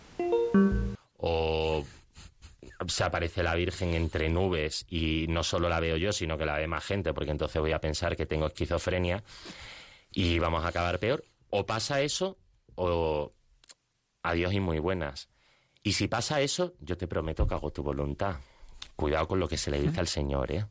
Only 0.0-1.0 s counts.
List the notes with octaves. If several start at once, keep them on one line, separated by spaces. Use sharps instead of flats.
F4
A#4
G3
A1